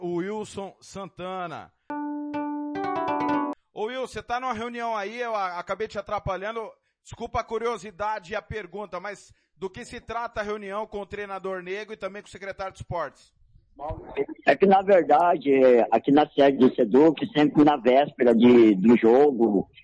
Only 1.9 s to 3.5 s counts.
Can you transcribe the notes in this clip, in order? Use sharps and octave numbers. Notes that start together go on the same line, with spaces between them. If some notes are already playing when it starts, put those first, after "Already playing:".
Already playing: D4
D4
G4
F#4
E4
D4
B3
C#4 D4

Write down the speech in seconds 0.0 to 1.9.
o Wilson Santana.